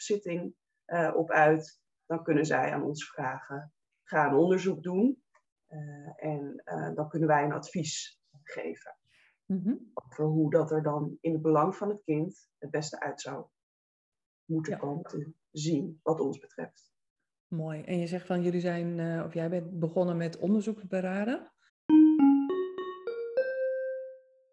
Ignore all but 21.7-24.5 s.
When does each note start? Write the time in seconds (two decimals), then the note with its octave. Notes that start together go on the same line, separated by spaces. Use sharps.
21.90 D#4
22.19 C#4
22.50 F#4
22.78 F#4
23.07 A#4
23.37 C5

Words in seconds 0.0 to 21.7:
zitting eh, op uit, dan kunnen zij aan ons vragen, ga een onderzoek doen. Eh, en dan kunnen wij een advies geven Mhm. over hoe dat er dan in het belang van het kind het beste uit zou moeten Ja. komen te zien, wat ons betreft. Mooi. En je zegt van jullie zijn, eh, of jij bent begonnen met onderzoeksberaden.